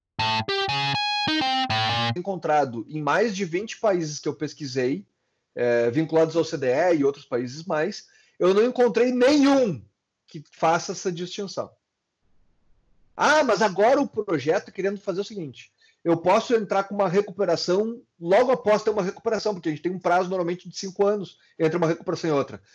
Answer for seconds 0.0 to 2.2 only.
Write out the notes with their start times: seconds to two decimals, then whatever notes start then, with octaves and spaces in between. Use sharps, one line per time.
0.19 A2
0.49 G4
0.69 C#3
0.95 G#5
1.28 D#4
1.41 C4
1.70 A2
1.89 A#2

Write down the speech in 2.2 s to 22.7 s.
encontrado em mais de 20 países que eu pesquisei, é, vinculados ao CDE e outros países mais, eu não encontrei nenhum que faça essa distinção. Ah, mas agora o projeto é querendo fazer o seguinte: eu posso entrar com uma recuperação logo após ter uma recuperação, porque a gente tem um prazo normalmente de cinco anos entre uma recuperação e outra.